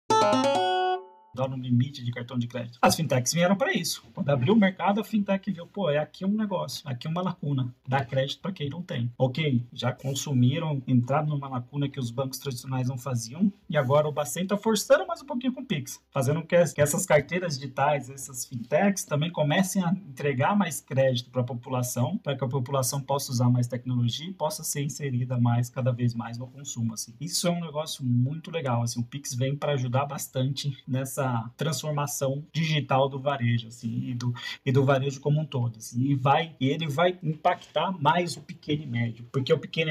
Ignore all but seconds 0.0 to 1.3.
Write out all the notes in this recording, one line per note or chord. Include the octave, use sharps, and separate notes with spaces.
A4
G#3
C4
C#4
F#4